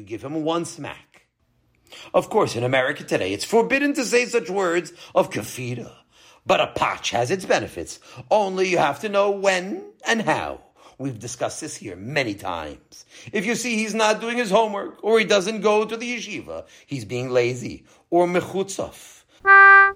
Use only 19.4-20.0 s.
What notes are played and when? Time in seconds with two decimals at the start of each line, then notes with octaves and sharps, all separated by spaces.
19.48 G4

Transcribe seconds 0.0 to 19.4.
you give him one smack. Of course, in America today, it's forbidden to say such words of kafira. But a patch has its benefits. Only you have to know when and how. We've discussed this here many times. If you see he's not doing his homework, or he doesn't go to the yeshiva, he's being lazy, or mechutzaf.